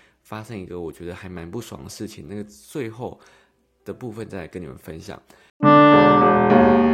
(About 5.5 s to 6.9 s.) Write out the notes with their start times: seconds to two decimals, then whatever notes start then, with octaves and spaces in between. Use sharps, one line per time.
5.63 D3 D4
5.92 E1
6.21 E1
6.50 D#2